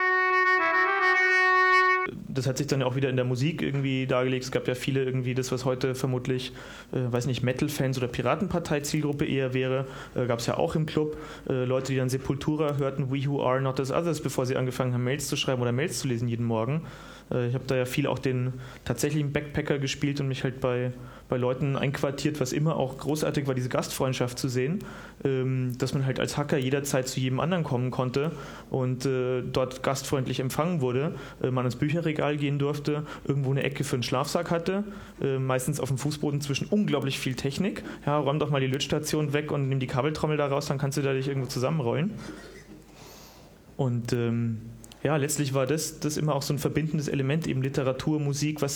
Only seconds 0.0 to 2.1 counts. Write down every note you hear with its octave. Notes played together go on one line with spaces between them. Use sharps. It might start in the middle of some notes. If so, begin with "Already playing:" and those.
Already playing: F#4
F#4
F#4
E4
F#4
G4
F#4
F#4